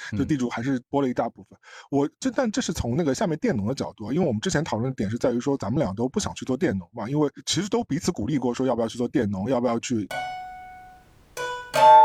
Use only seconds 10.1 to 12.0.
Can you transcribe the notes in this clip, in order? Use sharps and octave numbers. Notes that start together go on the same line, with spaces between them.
F#5
B4
D#3 D#5 A5